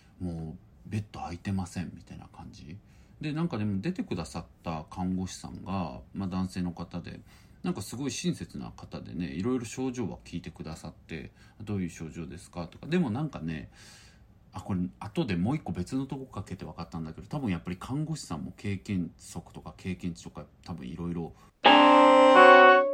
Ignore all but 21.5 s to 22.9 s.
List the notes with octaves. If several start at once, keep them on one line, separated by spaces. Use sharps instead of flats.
C4 D4 C5 G#5 A#5
F#4 C#5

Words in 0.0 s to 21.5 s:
もう、ベッド空いてませんみたいな感じ。で、なんかでも出てくださった看護師さんが、まあ男性の方で、なんかすごい親切な方でね、いろいろ症状は聞いてくださって、どういう症状ですかとか、でもなんかね、あ、これ、後でもう一個別のとこかけて分かったんだけど、多分やっぱり看護師さんも経験則とか経験値とか多分いろいろ